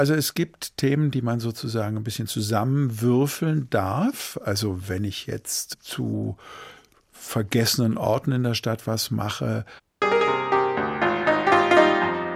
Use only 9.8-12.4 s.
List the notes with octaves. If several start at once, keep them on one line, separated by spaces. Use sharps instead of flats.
G3 G#4
A#4
G#4
C3
C3 G4
D2
G#1 F4
G#1 D#4
G4
G#1 F4
F4
G3 D#4
F2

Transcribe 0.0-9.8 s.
Also es gibt Themen, die man sozusagen ein bisschen zusammenwürfeln darf. Also wenn ich jetzt zu vergessenen Orten in der Stadt was mache.